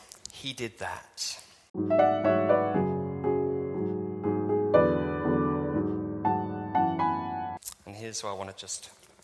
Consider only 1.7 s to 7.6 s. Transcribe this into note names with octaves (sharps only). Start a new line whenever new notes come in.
G#2 F#3
E5
D5 F#5
G#2 F#3 C#5 E5
B4 D5
F#2 C#3 F#3 G#4
F#2 C#3 F#3 G#4
G#2 F#3
G#2 F#3 G#4
G#4
E2 D3 F#3 B4 D5
E2 D3 F#3
G#2 F#3
G#2 F#3 F#5 A5
F#2 E3 F#5 A5
G#5 B5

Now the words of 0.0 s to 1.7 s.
he did that.